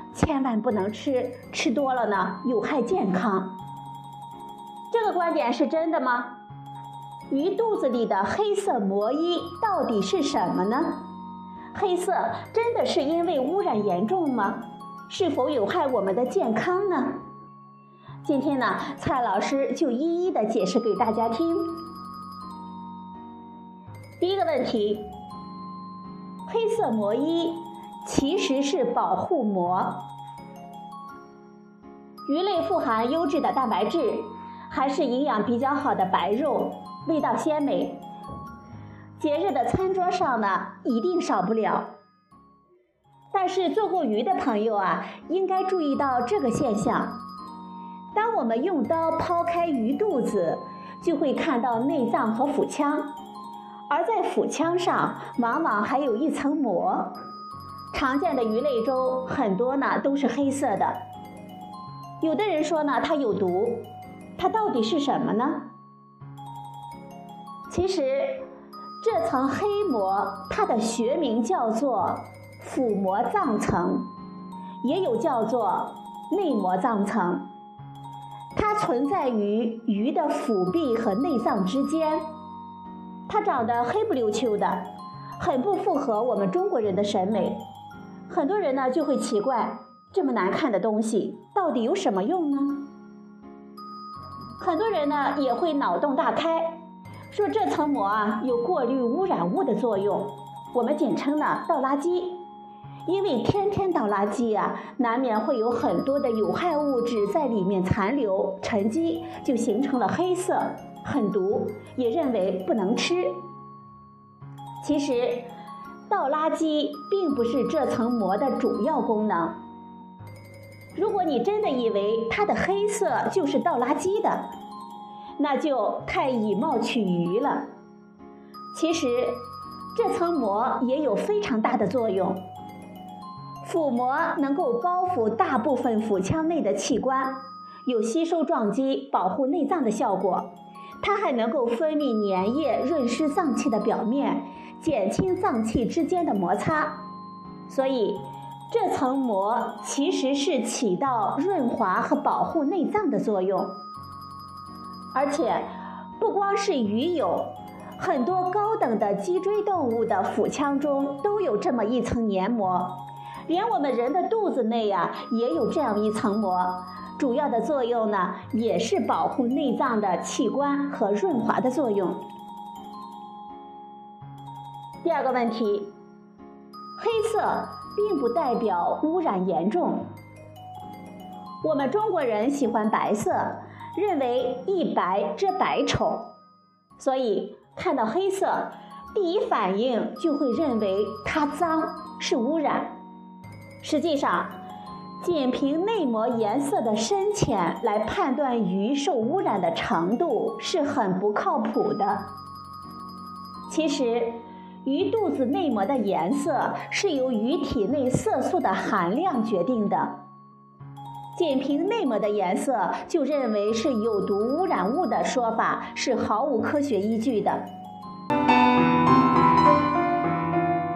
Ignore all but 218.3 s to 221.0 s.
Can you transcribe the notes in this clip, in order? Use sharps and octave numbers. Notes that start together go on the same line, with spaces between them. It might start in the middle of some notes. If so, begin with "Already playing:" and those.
Already playing: C3 B3 D4 A5
B3 A5
E3
C3 C6
E3 B5
B5
D4 C6
F4
E3
F4